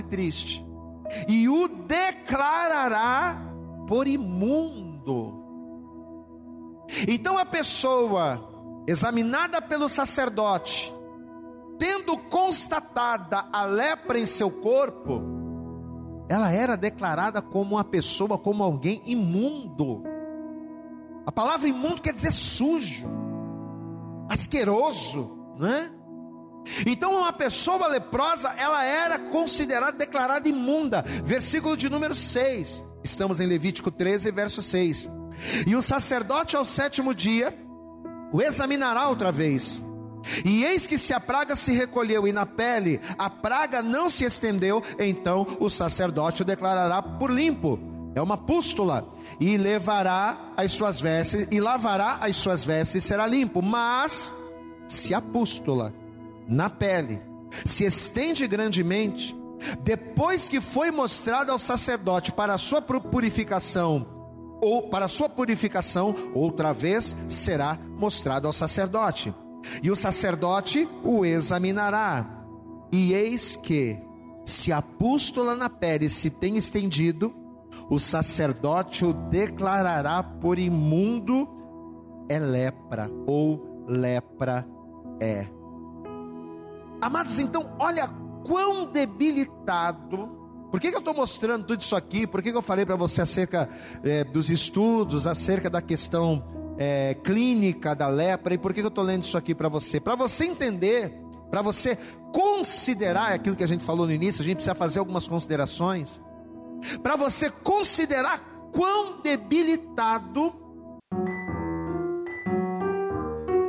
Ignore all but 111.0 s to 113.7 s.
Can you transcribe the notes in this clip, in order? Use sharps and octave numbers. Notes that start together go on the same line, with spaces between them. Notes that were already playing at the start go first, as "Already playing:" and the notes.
F#3
B6
E2
F4
B6
F#3
G4
D#2
F#4